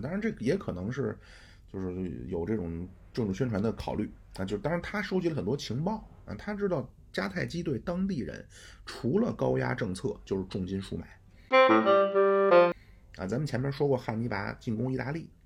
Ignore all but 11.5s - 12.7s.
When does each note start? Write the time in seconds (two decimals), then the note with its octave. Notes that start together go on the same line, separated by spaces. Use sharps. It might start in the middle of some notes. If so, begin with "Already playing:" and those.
11.52 C4
11.69 A2
11.85 G3
12.14 G3
12.51 F3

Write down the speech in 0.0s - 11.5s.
当然这也可能是就是有这种政治宣传的考虑啊，就当然他收集了很多情报啊，他知道迦太基对当地人除了高压政策就是重金赎买